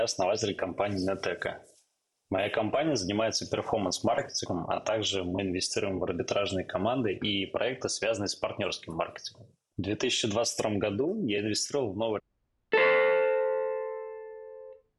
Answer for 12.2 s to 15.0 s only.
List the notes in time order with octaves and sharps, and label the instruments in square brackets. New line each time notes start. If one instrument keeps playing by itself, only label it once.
[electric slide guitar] A4 C5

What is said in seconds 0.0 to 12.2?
основатель компании Neteka. Моя компания занимается перформанс-маркетингом, а также мы инвестируем в арбитражные команды и проекты, связанные с партнерским маркетингом. В 2022 году я инвестировал в новое